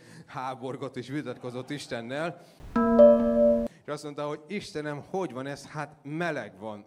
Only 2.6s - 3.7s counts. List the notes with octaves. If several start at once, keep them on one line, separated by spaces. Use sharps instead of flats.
A#3
D5
A#3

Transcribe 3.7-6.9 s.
és azt mondta, hogy Istenem, hogy van ez? Hát meleg van.